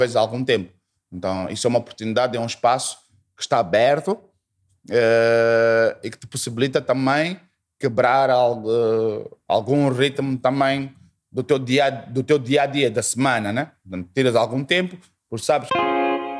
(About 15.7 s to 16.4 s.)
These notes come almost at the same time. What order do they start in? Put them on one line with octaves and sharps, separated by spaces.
C5 F4 G#4 C#4